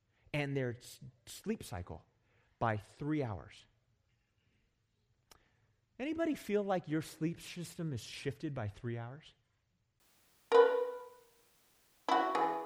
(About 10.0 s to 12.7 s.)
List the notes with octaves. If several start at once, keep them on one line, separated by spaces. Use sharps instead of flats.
A#4 B4
E4 F#4
E3 G#4